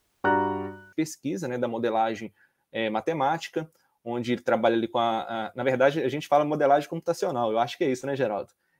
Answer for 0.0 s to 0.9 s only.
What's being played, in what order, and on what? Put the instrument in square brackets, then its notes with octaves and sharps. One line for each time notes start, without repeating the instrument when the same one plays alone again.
[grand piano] G2 G3 F#4 D5 A#5 F#6